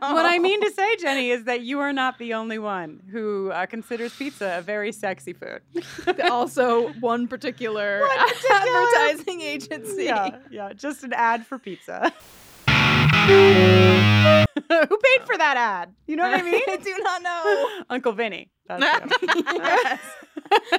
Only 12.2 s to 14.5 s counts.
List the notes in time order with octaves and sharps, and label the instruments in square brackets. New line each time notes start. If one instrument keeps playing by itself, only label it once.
[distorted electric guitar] D2 B2
E3 G#3
[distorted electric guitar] G#2 [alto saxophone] G4
[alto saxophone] F#3
D#5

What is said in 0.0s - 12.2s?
What I mean to say, Jenny, is that you are not the only one who uh, considers pizza a very sexy food. also one particular, One particular- advertising agency. yeah, yeah, just an ad for pizza.